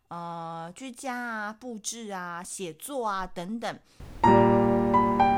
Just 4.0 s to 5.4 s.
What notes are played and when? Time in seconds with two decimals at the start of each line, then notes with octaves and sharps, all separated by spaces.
4.24 A#2 G3 A#5
4.94 B5
5.20 G5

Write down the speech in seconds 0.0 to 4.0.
呃、居家啊、布置啊、写作啊等等，